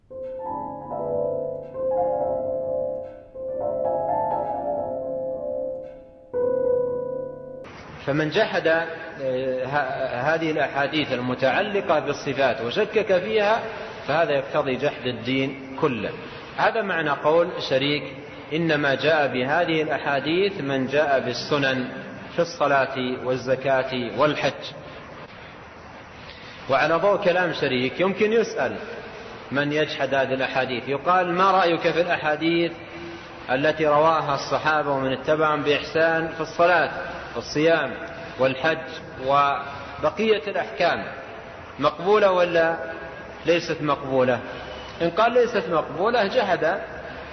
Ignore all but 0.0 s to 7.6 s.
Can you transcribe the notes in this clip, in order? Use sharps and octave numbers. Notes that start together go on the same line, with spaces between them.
C5
A5
G#5 B5
G#5 B5
E5
B4 D5
B4
C5
C5
G#5
D5 F5
C5 E5
C5
D5
C5
C5
D5
C5 E5
E5 G#5
F5 A5
E5 G#5
G#5
D5 F5
F5
C5 E5
C5
D5
C5
B4
C5
B4
C5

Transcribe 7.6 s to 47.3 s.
فمن جحد آه، هذه الأحاديث المتعلقة بالصفات وشكك فيها فهذا يقتضي جحد الدين كله. هذا معنى قول شريك إنما جاء بهذه الأحاديث من جاء بالسنن في الصلاة والزكاة والحج. وعلى ضوء كلام شريك يمكن يسأل من يجحد هذه الأحاديث. يقال ما رأيك في الأحاديث التي رواها الصحابة ومن اتبعهم بإحسان في الصلاة والصيام والحج وبقية الأحكام؟ مقبولة ولا ليست مقبولة؟ إن قال ليست مقبولة جحد